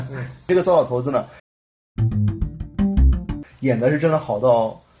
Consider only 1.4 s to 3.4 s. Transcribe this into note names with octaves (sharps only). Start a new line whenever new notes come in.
A2
G#2
E3
D3
D3
G3
C2
F3
D3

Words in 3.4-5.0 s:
演的是真的好到